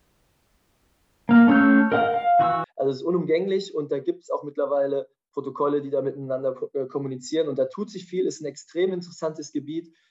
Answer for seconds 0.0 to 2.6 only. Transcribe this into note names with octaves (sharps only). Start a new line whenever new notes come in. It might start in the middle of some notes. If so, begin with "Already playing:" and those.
A#3 F5
A3 C#4 C#5 E6 G6
A#4 D#5 F5 F#5
F5
E3 F#4 C#6 E6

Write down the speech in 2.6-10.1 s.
Also es ist unumgänglich und da gibt es auch mittlerweile Protokolle, die da miteinander äh, kommunizieren. Und da tut sich viel, ist ein extrem interessantes Gebiet.